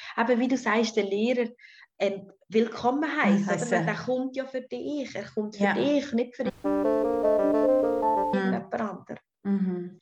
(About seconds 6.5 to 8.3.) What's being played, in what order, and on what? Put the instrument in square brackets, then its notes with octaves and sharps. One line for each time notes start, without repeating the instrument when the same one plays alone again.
[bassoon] G3 [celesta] D4
[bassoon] A3 [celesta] C5
[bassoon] A#3 [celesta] A4
[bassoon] A3 [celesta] D#5
[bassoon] G3
[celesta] D4
[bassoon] A3
[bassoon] C4 [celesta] C5
[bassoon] A#3 [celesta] A4
[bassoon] A3 [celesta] A5
[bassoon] G3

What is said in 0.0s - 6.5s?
eben wie du sagst, der Lehrer ähm, willkommen heißt, oder? Der kommt ja für dich, er kommt für dich, nicht für mhm.